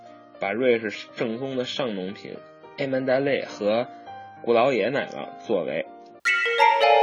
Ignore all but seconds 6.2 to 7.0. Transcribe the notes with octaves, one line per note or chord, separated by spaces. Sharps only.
F6 A#6 B6 C#7 E7 F#7
A#4
C#5 A5 A#5 C7 D7
A4 D5 F5 G#5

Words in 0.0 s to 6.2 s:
把瑞士正宗的上农品 a m a n d a l e 和 古老野奶酪作为